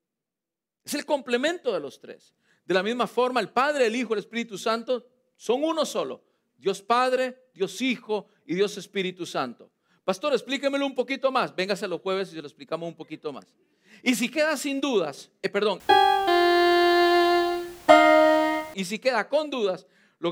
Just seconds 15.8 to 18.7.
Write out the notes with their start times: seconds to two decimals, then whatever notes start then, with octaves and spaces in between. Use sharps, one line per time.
15.89 G4 G#5
16.28 F4
17.89 D#4 D#5 F5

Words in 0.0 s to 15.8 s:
Es el complemento de los tres. De la misma forma, el Padre, el Hijo, el Espíritu Santo son uno solo. Dios Padre, Dios Hijo y Dios Espíritu Santo. Pastor, explíquemelo un poquito más. Véngase los jueves y se lo explicamos un poquito más. Y si queda sin dudas, eh, perdón,